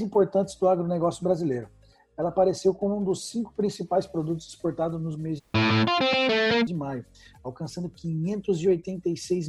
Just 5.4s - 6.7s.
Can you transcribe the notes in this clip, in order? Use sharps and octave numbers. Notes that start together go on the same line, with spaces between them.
A2
A2
F4
C4
C4
A3
A#3